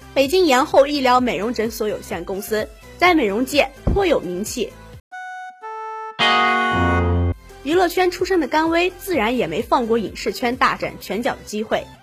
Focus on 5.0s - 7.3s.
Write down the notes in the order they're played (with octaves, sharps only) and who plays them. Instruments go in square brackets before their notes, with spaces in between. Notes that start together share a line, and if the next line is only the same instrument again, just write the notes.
[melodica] F#5
A4
[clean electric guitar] A#3 G#4 D#5 [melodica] F#4 F#5
[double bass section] F2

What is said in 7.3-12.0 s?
娱乐圈出身的甘薇自然也没放过影视圈大展拳脚的机会，